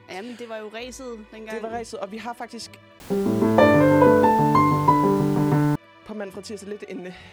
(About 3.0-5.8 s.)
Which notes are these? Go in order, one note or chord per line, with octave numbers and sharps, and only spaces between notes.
G3
A2
A2
G2 D5
D3
C5
G2
A3 B4
A3 A5
D3
G2 C6
D3
D3 B5
G3
D3
D3
D3